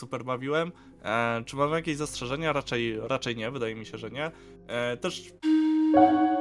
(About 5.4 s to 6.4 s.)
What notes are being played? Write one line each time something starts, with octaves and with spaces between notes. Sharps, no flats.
D#4
C#5 F#5